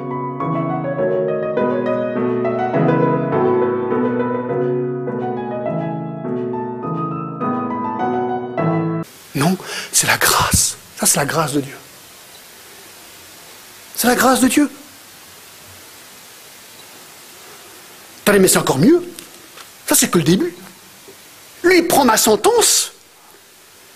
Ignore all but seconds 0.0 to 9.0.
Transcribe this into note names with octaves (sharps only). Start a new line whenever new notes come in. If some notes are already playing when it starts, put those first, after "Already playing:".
Already playing: C#3 F#3 B3 C#6
B5
C#3 E3 B3 C#6
E5
F#5
C#5
D#3 F#3 A3 C#5
D#5
D#5
B2 G#3 B3 B4
C#5
D#5
B2 F#3 A3
E5
F#5
C#3 E3 G#3 B3 E5
B4
B4
A2 F#3 B3 A4
B4
B2 F#3 B3 A4
B4
B4
B4
C#3 F#3 B3 B4
B2 A3 B4
F#5
G#5
D#5
C#3 E3 A3 E5
G#5
B2 A3
A5
C#3 E3 A3 D#6
D#6
E6
A2 G#3 B3 D#6
B5
A5
B2 F#3 B3 F#5
F#5
F#5
A2 E3 A3 E5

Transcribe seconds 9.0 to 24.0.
Non, c'est la grâce. Ça, c'est la grâce de Dieu. C'est la grâce de Dieu. mais c'est encore mieux? Ça, c'est que le début. Lui, il prend ma sentence